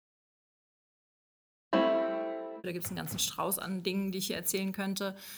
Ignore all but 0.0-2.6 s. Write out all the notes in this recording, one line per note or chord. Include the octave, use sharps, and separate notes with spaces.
G3 A3 C4 E4